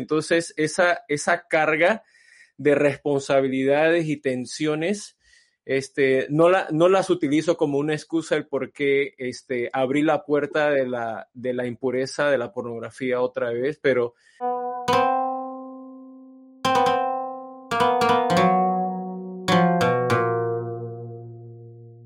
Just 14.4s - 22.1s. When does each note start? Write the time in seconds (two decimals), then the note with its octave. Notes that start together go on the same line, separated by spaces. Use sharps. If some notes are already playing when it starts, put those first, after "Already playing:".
Already playing: B3
14.88 B3 C4
16.65 C4
16.75 B3
16.86 C4
17.71 A#3
17.80 B3
18.01 A#3
18.09 B3
18.30 F3
18.37 F#3
19.48 F3 F#3
19.81 B2
20.10 A#2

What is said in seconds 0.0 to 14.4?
Entonces, esa, esa carga de responsabilidades y tensiones, este, no, la, no las utilizo como una excusa el por qué este, abrí la puerta de la, de la impureza, de la pornografía otra vez, pero